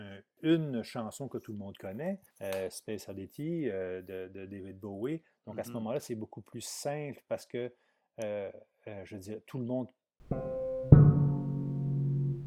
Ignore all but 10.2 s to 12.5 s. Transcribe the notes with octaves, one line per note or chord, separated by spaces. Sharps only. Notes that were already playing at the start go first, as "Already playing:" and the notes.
C3
C#3 F3 F#3 A#3